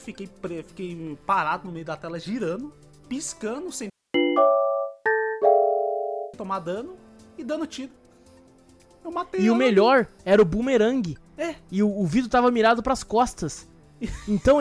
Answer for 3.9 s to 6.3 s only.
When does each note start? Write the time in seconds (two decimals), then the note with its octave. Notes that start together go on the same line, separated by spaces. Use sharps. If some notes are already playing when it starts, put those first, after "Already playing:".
4.14 D4 F4 B4 C7 F#7
4.36 C#5 E5 G5 D6
5.06 A4 A5 G6 A6 A#6
5.42 G#4 A4 D5 E5 F5 G5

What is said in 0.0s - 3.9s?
fiquei, fiquei parado no meio da tela girando, piscando sem